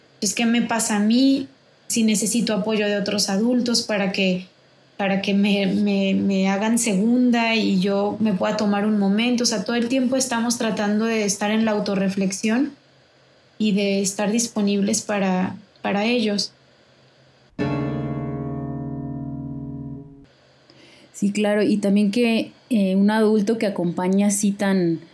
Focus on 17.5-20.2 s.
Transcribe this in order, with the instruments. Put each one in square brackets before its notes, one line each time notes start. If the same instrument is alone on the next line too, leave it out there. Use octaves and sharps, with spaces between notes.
[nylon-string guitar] D#2 C#3 A3 D4